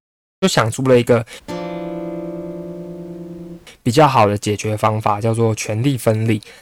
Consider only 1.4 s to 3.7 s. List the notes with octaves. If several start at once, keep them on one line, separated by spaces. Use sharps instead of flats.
E3 F3 D4